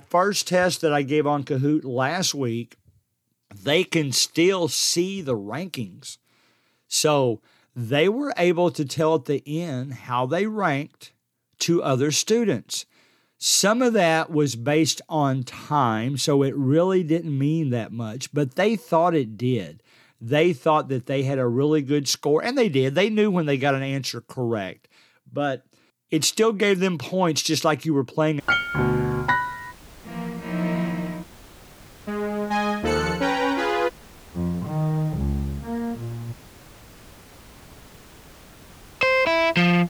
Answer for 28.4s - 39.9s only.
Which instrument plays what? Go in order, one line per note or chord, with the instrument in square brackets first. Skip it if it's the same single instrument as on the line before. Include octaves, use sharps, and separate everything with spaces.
[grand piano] F6 C#7 G7
D2 B2
B5 F#6 A#6
[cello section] E3 F3 A#3
D#3 F3 F#3 A#3 D#4 E4
[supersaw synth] G#3
G#3 D#5 G#5
D#2 F3 A4 F#6 C#7
C#4 B4 G5 A#5
F4 G#4 B4
[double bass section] F2
D#3
C#2
A#3
A#2
[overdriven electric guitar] C5
E4
F3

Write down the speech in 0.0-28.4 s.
first test that I gave on Kahoot last week, they can still see the rankings. So they were able to tell at the end how they ranked to other students. Some of that was based on time, so it really didn't mean that much, but they thought it did. They thought that they had a really good score, and they did. They knew when they got an answer correct, but it still gave them points just like you were playing